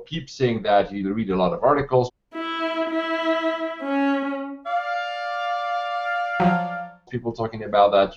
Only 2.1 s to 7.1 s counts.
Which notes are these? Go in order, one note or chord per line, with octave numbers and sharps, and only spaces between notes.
E4
E4
C#4
D5 F5
F3 F#3